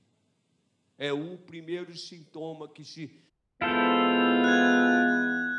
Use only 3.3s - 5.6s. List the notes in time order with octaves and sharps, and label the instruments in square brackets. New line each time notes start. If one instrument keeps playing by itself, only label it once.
[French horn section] E3 G#3 B3 [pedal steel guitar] E4 A4 C5 [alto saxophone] F4
[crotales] F#6 G#6